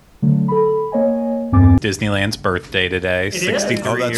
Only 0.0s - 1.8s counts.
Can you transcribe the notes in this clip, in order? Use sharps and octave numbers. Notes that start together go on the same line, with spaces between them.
D3 F#3 A3
A4 B5
A#3 C#5 D#5 G#5
E2 G2 C4 G#5 D6 A6